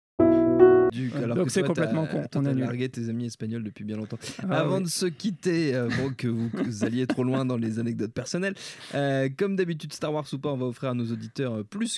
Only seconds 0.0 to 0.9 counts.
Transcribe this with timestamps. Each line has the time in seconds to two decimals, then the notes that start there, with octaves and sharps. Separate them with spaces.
0.19 B1 E4
0.46 B2
0.59 F#4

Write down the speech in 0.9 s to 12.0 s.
parler. Donc que c'est complètement con. On annule. largué tes amis espagnols depuis bien longtemps. Ah, Avant. De se quitter, euh, bon, que vous, que vous alliez trop loin dans les anecdotes personnelles, euh, comme d'habitude, Star Wars ou pas, on va offrir à nos auditeurs euh, plus